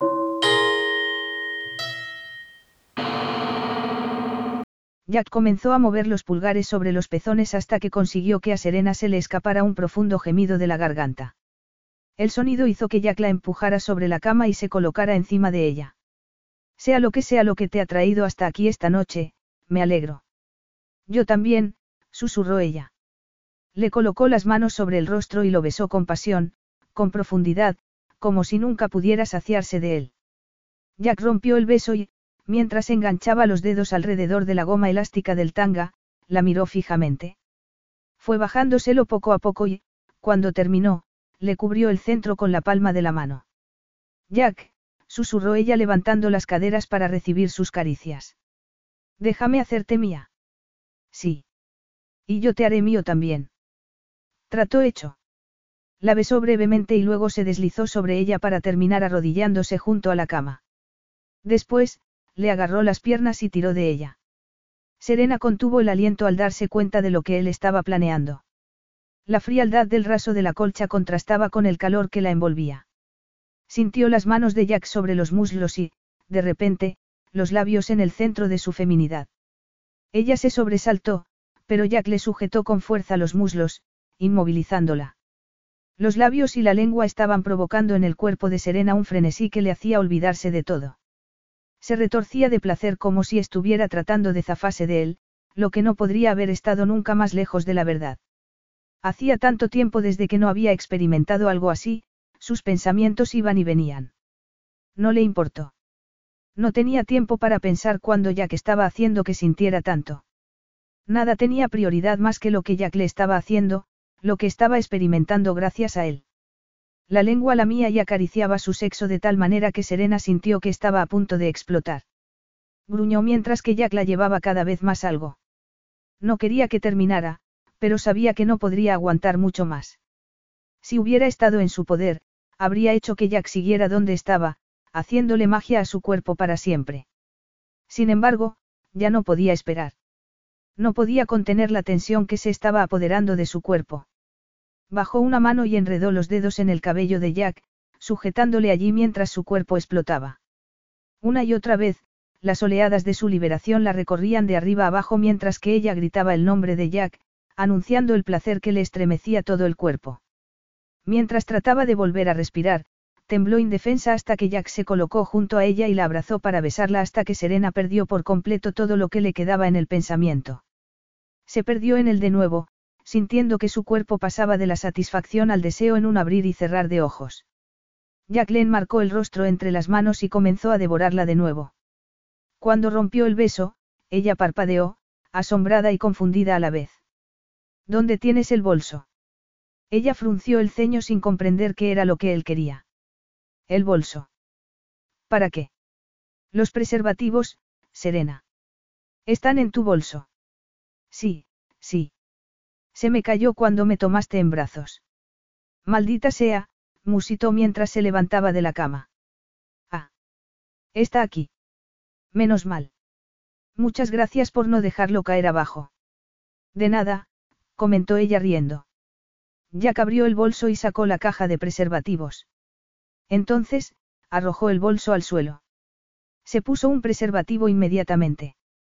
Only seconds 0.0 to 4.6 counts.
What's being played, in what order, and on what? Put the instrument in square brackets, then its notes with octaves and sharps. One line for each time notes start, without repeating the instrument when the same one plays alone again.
[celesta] E4 C#5 C6
[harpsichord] F4 G#4 A#4 [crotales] A#6 G7
[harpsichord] E5
[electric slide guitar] A#3 B3 A4 D5 F5